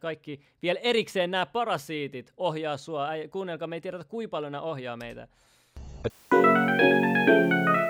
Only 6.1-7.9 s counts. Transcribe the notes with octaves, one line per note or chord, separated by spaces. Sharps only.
C#3 F#3 A#3 B4
E5
F#5
G5
C#3 F#3 A#3 G#5
G#5
A5
G#5
C#3 F3 A3 G5
F#5
D#5
E5